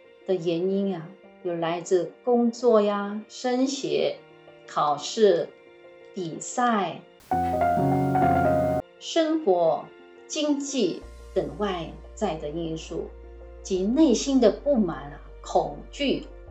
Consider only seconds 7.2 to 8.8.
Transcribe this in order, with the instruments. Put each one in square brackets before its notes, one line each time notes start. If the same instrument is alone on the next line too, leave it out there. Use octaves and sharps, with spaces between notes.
[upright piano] F2 F#5
D#5
F5
C#3 F#3
F#5
F#5
F2 F5
F5
D#5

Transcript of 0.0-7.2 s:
的原因啊，有来自工作呀、升学、考试、比赛、